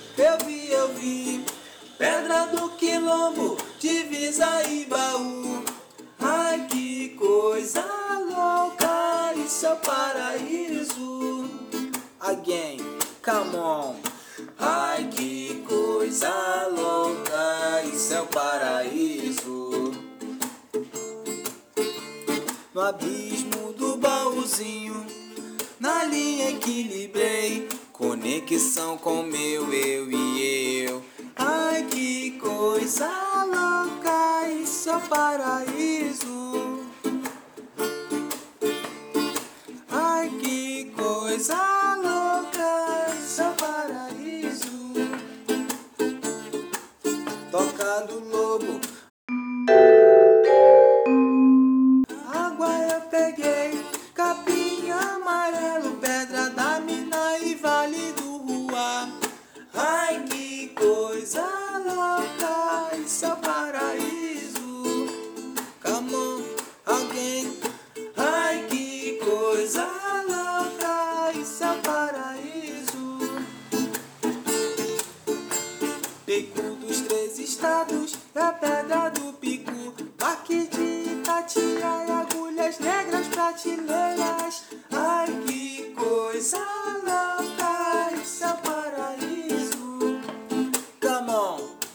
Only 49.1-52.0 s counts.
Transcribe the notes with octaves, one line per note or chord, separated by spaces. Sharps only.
B3
F#4 G4 A4 B4 E5 G5
G4 A#4 C5 D5 G#5
C4